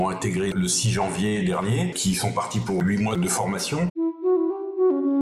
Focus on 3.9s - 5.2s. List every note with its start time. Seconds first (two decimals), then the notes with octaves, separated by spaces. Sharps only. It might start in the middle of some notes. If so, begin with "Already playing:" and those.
3.96 E4
4.23 F#4
4.37 E4
4.50 G4
4.77 F#4
4.90 C#4
5.04 C#4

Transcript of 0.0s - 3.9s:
ont intégré le 6 janvier dernier, qui sont partis pour 8 mois de formation.